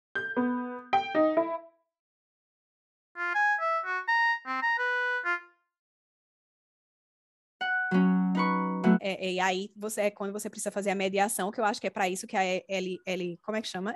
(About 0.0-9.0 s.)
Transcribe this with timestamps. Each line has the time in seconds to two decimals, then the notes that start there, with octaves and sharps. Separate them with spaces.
0.15 G6
0.37 B3
0.93 G5
1.15 D#4
1.37 E4
3.18 F4
3.35 G#5
3.61 E5
3.85 F#4
4.08 A#5
4.47 C4
4.62 A#5
4.78 B4
5.25 F4
7.61 F#5
7.91 F#3 C#4
8.35 D#4 B4 C#6
8.83 F#3 A3 B3 C#4 E4 F#4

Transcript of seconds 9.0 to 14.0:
É, e aí você é quando você precisa fazer a mediação, que eu acho que é para isso que a L, L, como é que chama?